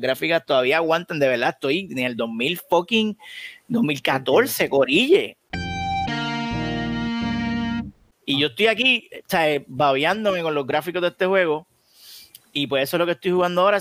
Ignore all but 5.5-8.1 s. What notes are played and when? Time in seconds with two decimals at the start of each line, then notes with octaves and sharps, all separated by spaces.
5.54 D#1 F2 G5
6.08 D3 A#3
6.51 A#1 A#2 D#3
7.21 C#2 G2